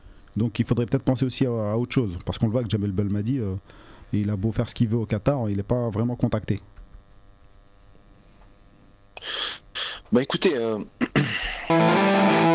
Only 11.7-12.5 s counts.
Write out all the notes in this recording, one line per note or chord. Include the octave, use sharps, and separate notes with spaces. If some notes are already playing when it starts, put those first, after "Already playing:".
Already playing: E3
A2
F4
G3 G4
A2
E3 G4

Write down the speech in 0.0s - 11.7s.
Donc il faudrait peut-être penser aussi à, à autre chose, parce qu'on le voit que Jamel Belmadi, euh, il a beau faire ce qu'il veut au Qatar, il n'est pas vraiment contacté. Bah écoutez, euh,